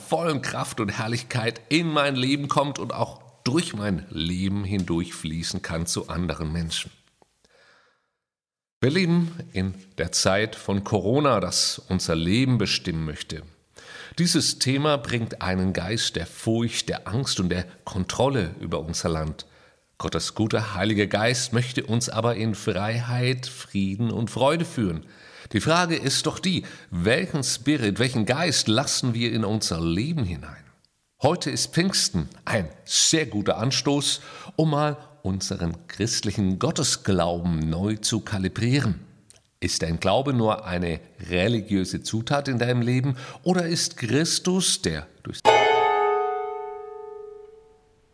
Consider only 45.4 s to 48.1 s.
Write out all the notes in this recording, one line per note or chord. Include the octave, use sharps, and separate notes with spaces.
G#4 A4 D#5 F#5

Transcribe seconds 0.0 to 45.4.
vollen Kraft und Herrlichkeit in mein Leben kommt und auch durch mein Leben hindurch fließen kann zu anderen Menschen. Wir leben in der Zeit von Corona, das unser Leben bestimmen möchte. Dieses Thema bringt einen Geist der Furcht, der Angst und der Kontrolle über unser Land. Gottes guter Heiliger Geist möchte uns aber in Freiheit, Frieden und Freude führen. Die Frage ist doch die, welchen Spirit, welchen Geist lassen wir in unser Leben hinein? Heute ist Pfingsten ein sehr guter Anstoß, um mal unseren christlichen Gottesglauben neu zu kalibrieren. Ist dein Glaube nur eine religiöse Zutat in deinem Leben oder ist Christus, der durch